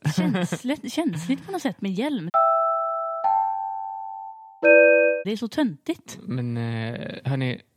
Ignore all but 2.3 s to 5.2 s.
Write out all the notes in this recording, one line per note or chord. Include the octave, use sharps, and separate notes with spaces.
E5 G5 E6
G5 A5
E4 B4 D5 G6 D#7